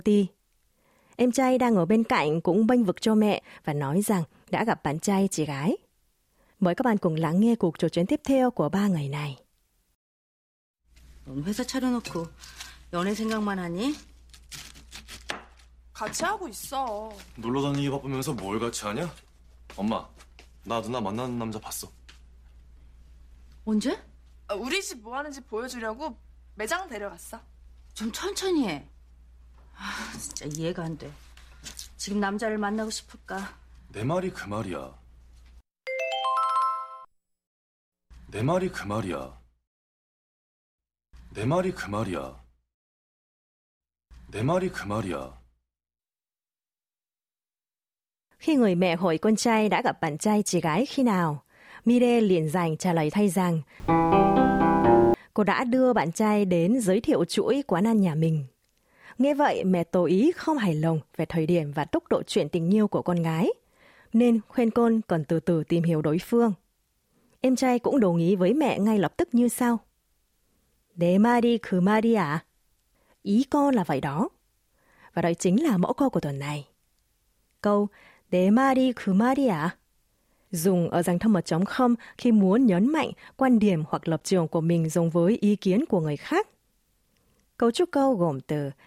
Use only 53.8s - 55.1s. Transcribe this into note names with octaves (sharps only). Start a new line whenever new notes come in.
E3
G3
C4
E3
A#2